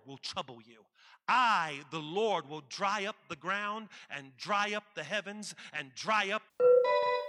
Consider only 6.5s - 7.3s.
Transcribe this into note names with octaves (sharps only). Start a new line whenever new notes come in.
B4
C5
B4 D5
B4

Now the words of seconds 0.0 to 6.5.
will trouble you. I, the Lord, will dry up the ground and dry up the heavens and dry up